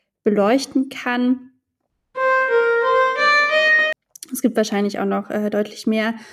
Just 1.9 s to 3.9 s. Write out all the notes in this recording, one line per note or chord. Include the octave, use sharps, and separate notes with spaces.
C5
A#4
C5
D5
D#5